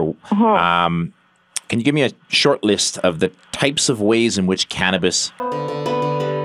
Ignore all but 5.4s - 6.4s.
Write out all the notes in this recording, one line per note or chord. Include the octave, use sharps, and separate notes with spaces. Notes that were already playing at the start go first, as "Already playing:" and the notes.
Already playing: B3 C5 F5
D3
D3
B3 B4
D3
G3 B4